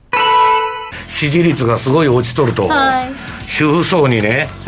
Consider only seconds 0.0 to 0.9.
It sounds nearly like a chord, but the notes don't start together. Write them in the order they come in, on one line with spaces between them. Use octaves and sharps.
B4 A4 B5